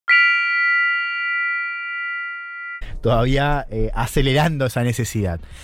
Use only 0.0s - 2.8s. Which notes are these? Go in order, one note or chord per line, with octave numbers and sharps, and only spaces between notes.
F6 B6 D7 F7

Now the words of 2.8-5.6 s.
todavía eh, acelerando esa necesidad.